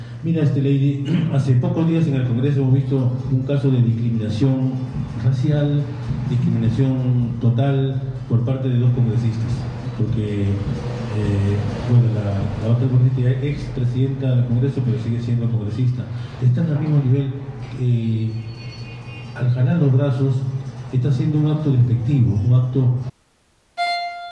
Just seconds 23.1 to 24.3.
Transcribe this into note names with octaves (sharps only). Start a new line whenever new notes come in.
F5